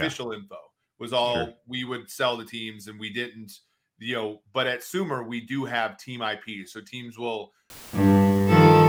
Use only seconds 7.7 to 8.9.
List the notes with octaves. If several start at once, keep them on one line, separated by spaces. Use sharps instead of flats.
G2
D#3 F3 A4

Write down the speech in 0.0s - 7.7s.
official info was all Sure. we would sell the teams and we didn't, you know. But at Sumer we do have team IP, so teams will